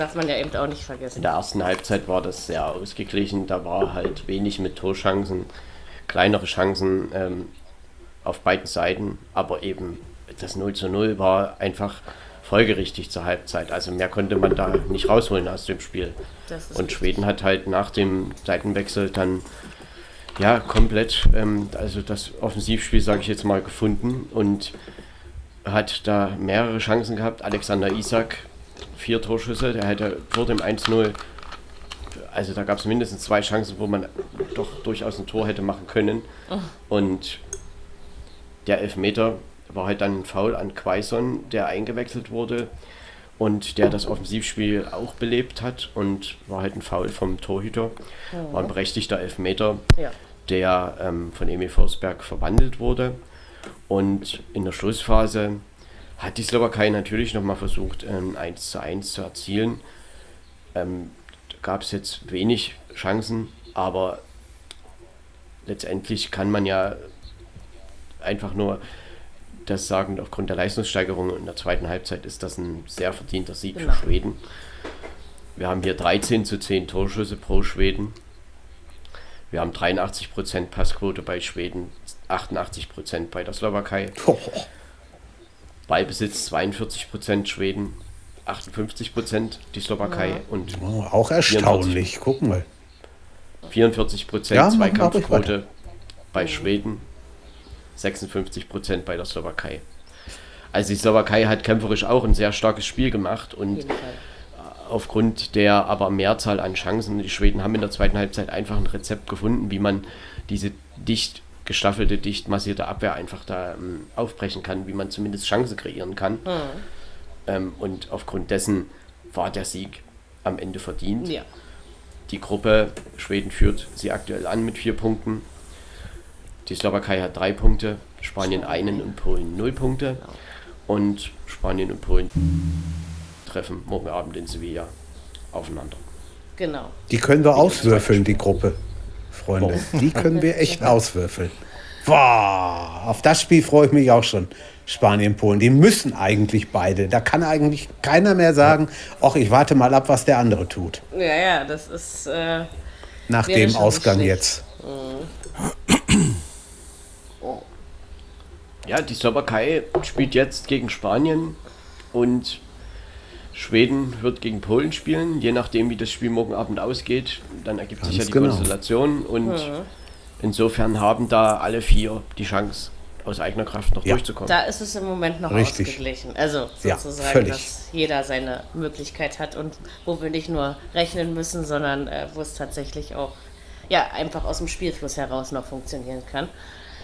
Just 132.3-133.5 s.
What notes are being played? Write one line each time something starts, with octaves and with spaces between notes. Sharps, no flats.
D#1 E2 D#3 C#4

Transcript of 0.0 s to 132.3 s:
darf man ja eben auch nicht In vergessen. der ersten Halbzeit war das sehr ausgeglichen. Da war halt wenig mit Torchancen, kleinere Chancen ähm, auf beiden Seiten. Aber eben das 0 zu 0 war einfach folgerichtig zur Halbzeit. Also mehr konnte man da nicht rausholen aus dem Spiel. Und richtig. Schweden hat halt nach dem Seitenwechsel dann ja komplett ähm, also das Offensivspiel, sage ich jetzt mal, gefunden und hat da mehrere Chancen gehabt. Alexander Isak, vier Torschüsse, der hätte vor dem 1-0, also da gab es mindestens zwei Chancen, wo man doch durchaus ein Tor hätte machen können. Und der Elfmeter war halt dann ein Foul an Quaison, der eingewechselt wurde und der das Offensivspiel auch belebt hat und war halt ein Foul vom Torhüter. War ein berechtigter Elfmeter, Ja. der ähm, von Emil Forsberg verwandelt wurde. Und in der Schlussphase hat die Slowakei natürlich nochmal versucht, ein 1 zu 1 zu erzielen. Ähm, da gab es jetzt wenig Chancen, aber letztendlich kann man ja einfach nur das sagen, aufgrund der Leistungssteigerung in der zweiten Halbzeit ist das ein sehr verdienter Sieg Genau. für Schweden. Wir haben hier 13 zu 10 Torschüsse pro Schweden. Wir haben 83% Passquote bei Schweden, 88% bei der Slowakei. Oh, Ballbesitz 42% Schweden, 58% die Slowakei und oh, auch erstaunlich. Guck mal. 44% Ja, Zweikampfquote bei Schweden, 56% bei der Slowakei. Also die Slowakei hat kämpferisch auch ein sehr starkes Spiel gemacht und aufgrund der aber Mehrzahl an Chancen, die Schweden haben in der zweiten Halbzeit einfach ein Rezept gefunden, wie man diese dicht gestaffelte, dicht massierte Abwehr einfach da ähm, aufbrechen kann, wie man zumindest Chancen kreieren kann. Ähm, und aufgrund dessen war der Sieg am Ende verdient. Ja. Die Gruppe Schweden führt sie aktuell an mit vier Punkten. Die Slowakei hat drei Punkte, Spanien einen und Polen null Punkte. Und Spanien und Polen